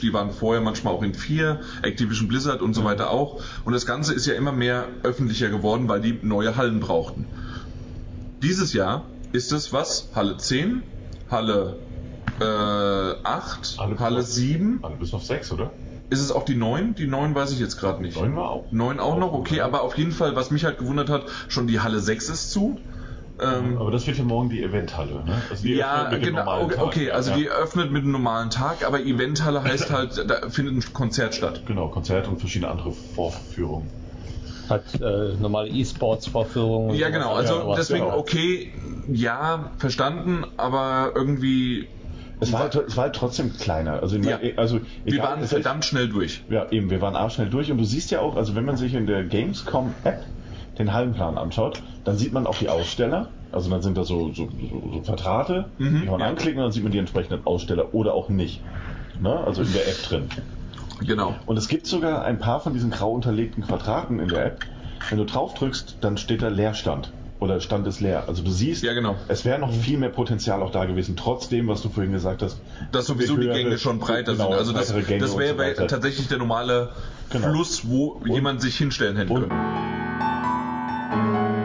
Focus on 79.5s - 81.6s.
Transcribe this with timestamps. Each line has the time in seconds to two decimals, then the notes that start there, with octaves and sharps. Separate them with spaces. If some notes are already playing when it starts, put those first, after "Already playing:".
Already playing: E2 B2 A3 F#5
79.76 G#5
80.21 A5
80.44 B5
80.88 A5
81.11 A2 G#3 G#5
81.34 F#5